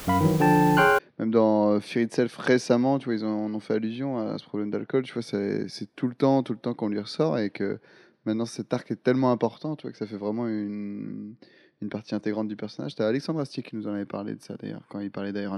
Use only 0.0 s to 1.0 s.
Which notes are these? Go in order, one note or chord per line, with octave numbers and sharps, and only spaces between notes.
F#2 F5 B5
D#3 E3 F#3
D3 F3 G5 A5
G#4 C#5 G5 C6 F6 F#6